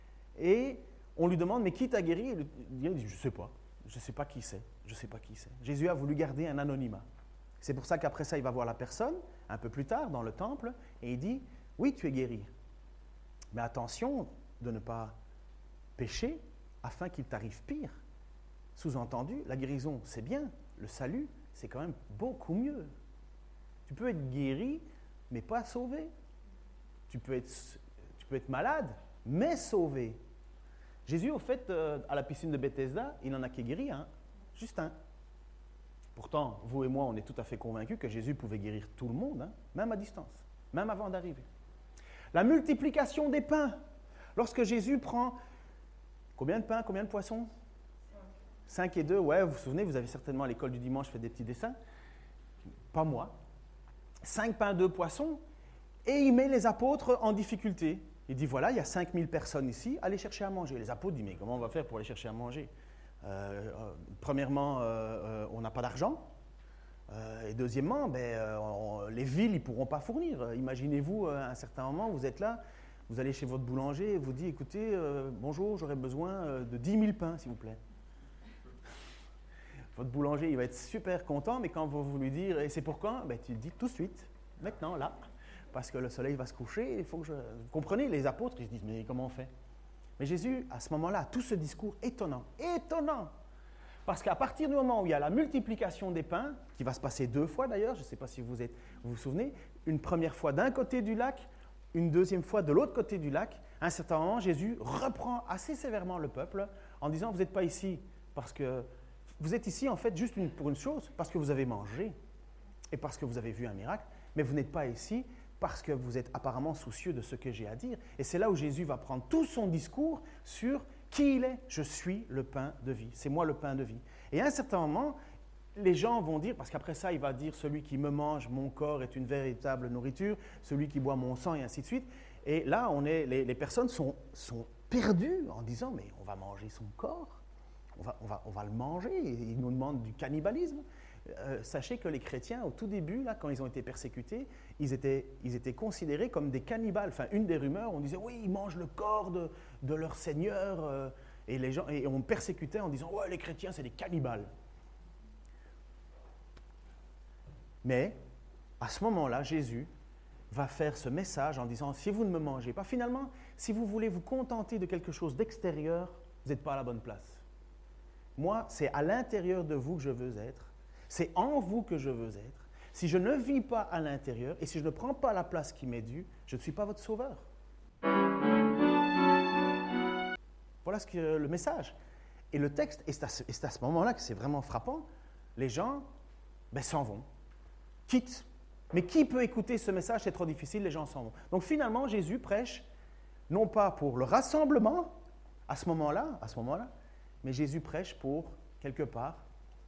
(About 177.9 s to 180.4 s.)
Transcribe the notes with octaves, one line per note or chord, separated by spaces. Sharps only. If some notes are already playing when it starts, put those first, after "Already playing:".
E3 G3 C#4
D3 A3 C#4 E4
F#3 B3 D4 A5
F#3 C#4 E4
F#3 B3 D4
F#3 B3 E4 F#5